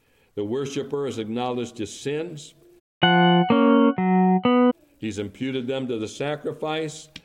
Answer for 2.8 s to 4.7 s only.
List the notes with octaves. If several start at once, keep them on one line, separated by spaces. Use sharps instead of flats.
F3 F#5
A#3 C#4
F#3
B3